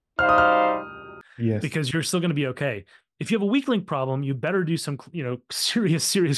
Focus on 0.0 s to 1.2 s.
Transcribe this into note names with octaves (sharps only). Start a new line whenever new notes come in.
G3 D#4 C5 F5 F6
D#6
F6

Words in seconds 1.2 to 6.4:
Yes. Because you're still going to be okay. If you have a weak link problem, you better do some, you know, serious, serious